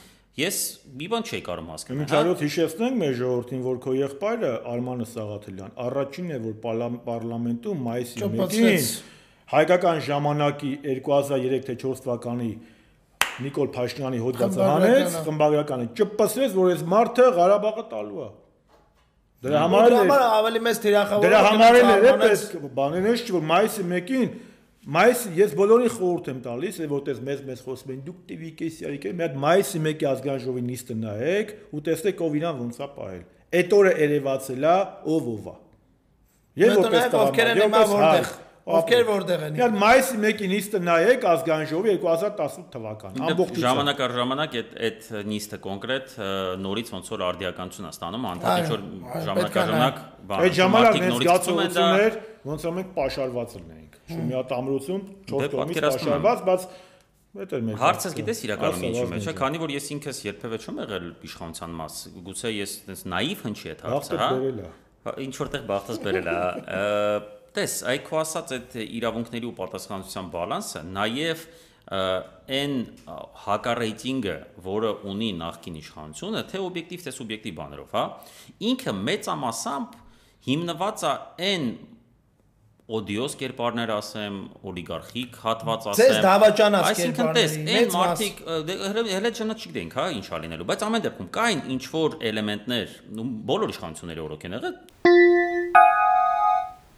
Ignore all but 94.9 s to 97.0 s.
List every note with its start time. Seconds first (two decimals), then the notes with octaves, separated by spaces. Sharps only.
95.05 F4 A6 B6
95.75 F5 F#5 G#5 D#6